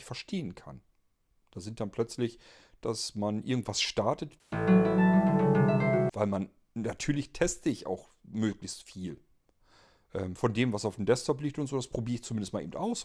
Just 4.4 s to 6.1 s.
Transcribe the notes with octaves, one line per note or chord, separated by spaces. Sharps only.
A1
F#3
E4
A5
G3
D3
C#3
C3
E5
C5
F#4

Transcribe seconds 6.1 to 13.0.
weil man natürlich teste ich auch möglichst viel. Ähm, von dem, was auf dem Desktop liegt und so, das probiere ich zumindest mal eben aus,